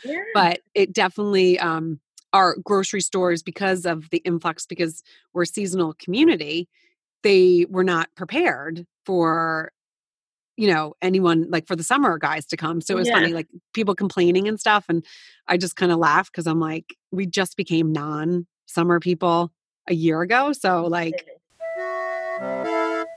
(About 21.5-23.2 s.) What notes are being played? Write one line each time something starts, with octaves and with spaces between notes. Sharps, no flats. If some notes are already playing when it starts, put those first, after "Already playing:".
E5
F#4
C3 G3
E4 A4 F5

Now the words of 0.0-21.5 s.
Yeah. But it definitely um our grocery stores because of the influx because we're a seasonal community, they were not prepared for you know anyone like for the summer guys to come so it was yeah. funny like people complaining and stuff and i just kind of laugh because i'm like we just became non summer people a year ago so like